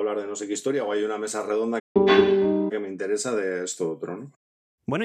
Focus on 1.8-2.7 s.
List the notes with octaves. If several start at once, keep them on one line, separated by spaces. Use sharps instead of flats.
G3
G3
D#4